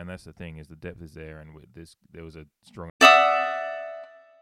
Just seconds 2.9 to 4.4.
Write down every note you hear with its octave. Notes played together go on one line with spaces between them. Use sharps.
D5 E5 F#5 D#6